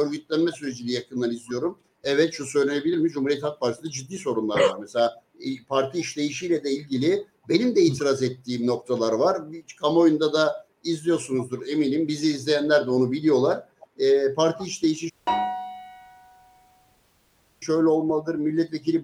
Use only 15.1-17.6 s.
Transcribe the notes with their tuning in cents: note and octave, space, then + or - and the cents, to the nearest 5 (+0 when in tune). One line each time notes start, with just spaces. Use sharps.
F#5 +0 A#5 +40